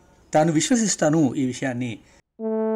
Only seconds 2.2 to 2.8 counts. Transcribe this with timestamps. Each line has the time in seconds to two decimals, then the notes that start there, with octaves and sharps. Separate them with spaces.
2.41 A3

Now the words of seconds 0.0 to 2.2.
తాను విశ్వసిస్తాను ఈ విషయాన్ని